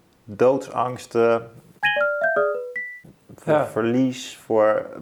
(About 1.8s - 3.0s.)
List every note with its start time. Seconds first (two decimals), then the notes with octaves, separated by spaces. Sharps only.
1.83 G#5 G#6 A#6 D#7 F#7 G7
1.96 D5 F6
2.21 E5 F5 G6
2.36 G#4 D5 D#6 F6
2.55 B4
2.76 B6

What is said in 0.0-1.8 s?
doodsangsten,